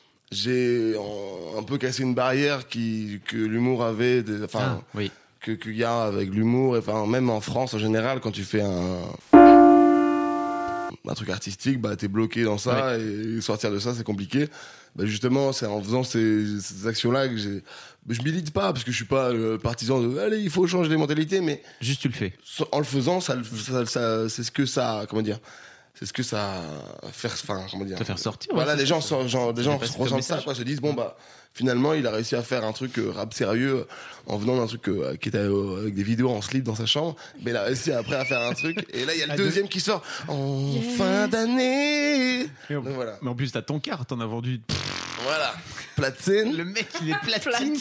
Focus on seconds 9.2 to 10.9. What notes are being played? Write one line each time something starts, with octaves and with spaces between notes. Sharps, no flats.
D4 F4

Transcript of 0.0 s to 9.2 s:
j'ai un peu cassé une barrière qui que l'humour avait, des- enfin Ah, oui. que qu'il y a avec l'humour. et Enfin, même en France en général, quand tu fais un,